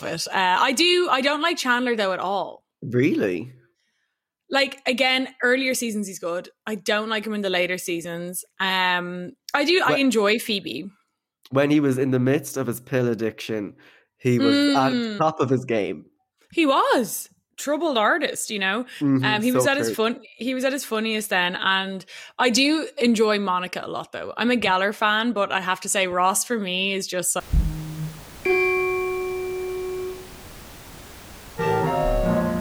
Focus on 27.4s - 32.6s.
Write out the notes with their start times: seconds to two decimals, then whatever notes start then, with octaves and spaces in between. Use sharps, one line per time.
27.53 D#3
28.45 F#4 D7
31.59 A2 E3 G4 A#4 A5 D6 E7
31.83 B2 D#3 C4 C#5 F5 A#5
32.03 D1
32.23 A#1 F2 A#2 F3 G#3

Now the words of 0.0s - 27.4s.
it. Uh, I do. I don't like Chandler though at all. Really? like again earlier seasons he's good i don't like him in the later seasons um i do i enjoy phoebe When he was in the midst of his pill addiction, he was Mm. at top of his game. he was troubled artist you know? Mhm, um he so was at his fun he was at his funniest then and i do enjoy monica a lot though. I'm a geller fan but i have to say ross for me is just